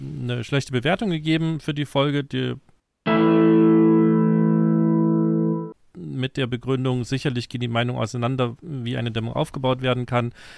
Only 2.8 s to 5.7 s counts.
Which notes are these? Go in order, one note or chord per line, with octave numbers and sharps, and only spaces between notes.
E3 A3 E4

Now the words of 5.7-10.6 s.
mit der Begründung, sicherlich gehen die Meinungen auseinander, wie eine Dämmung aufgebaut werden kann.